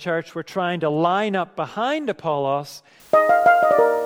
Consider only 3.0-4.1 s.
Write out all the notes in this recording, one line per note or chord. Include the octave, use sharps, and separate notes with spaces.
D#5
F5
F5
D#5
D5
A#4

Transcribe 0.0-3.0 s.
church were trying to line up behind Apollos